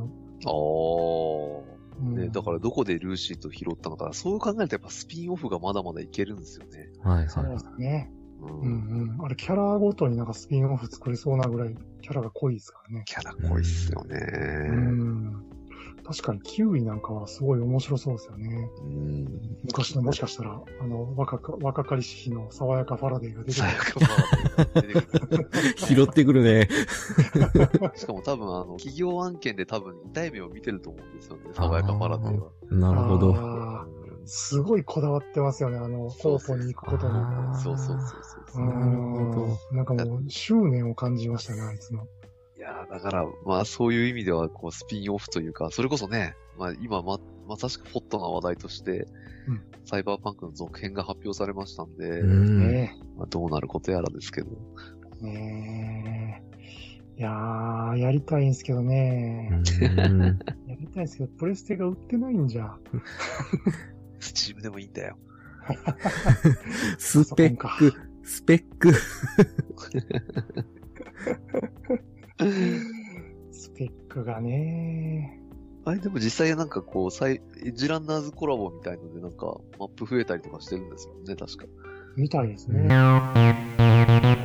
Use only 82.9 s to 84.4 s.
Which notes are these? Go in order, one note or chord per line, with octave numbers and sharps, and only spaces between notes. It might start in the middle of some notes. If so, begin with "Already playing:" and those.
Already playing: C3
A#2
A#2
A2
A#2
A#2
B2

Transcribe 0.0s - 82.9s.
ああ。うん、ね、だからどこでルーシーと拾ったのか、そう考えるとやっぱスピンオフがまだまだいけるんですよね。はいそうではすね。う。うんんうん。あれ、キャラごとになんかスピンオフ作れそうなぐらい、キャラが濃いですからね。キャラ濃いっすよね。うん。確かにキウイなんかはすごい面白そうですよね。うん。昔のもしかしたら、あの、若か、若かりし日の爽やかファラデーが出てく最悪は出てくるい。拾ってくるね。しかも多分あの、企業案件で多分痛い目を見てると思うんですよね。爽やかパラデーは。なるほど。すごいこだわってますよね、あの、コートに行くことに。そうそうそうそう。うなるほどん。なんかもう、執念を感じましたね、あいつの。いやーだから、まあそういう意味では、こう、スピンオフというか、それこそね、まあ今ま、まさしくホットな話題として、うんサイバーパンクの続編が発表されましたんで、うん。ねまあ、どうなることやらですけど。え。ねえ。いやー、やりたいんすけどね。うん やりたいんすけど、プレステが売ってないんじゃ。スチームでもいいんだよ。スペック、スペック。スペックがね。あれでも実際なんかこう、サイ、エッジランナーズコラボみたいのでなんか、マップ増えたりとかしてるんですよね、確か。みたいですうね。